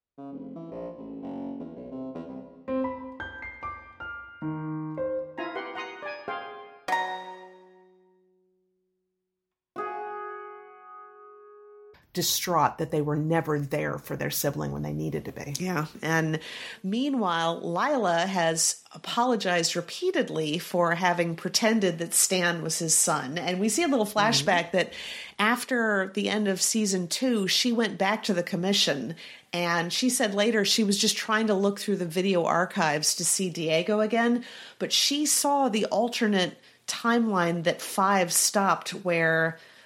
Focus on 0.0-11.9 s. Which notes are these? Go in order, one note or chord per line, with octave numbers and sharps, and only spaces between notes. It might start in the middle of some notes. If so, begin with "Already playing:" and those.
C#3
F1
E3
A#1
A1
F#1
E2
B1
C3
E2
C2
C4
B5
G6
C7
D6
F6
D#3
C5
E4 F4 G#5 A#5
G4 B4 F#5 C6
F#5 A#5 C6 D#6
D5 G#5
G#4 C5 F5 G5
F#3 A#5
F#4 G#4 F#5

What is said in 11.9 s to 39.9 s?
distraught that they were never there for their sibling when they needed to be. Yeah. And meanwhile, Lila has apologized repeatedly for having pretended that Stan was his son. And we see a little mm-hmm. flashback that after the end of season two, she went back to the commission and she said later she was just trying to look through the video archives to see Diego again. But she saw the alternate timeline that Five stopped where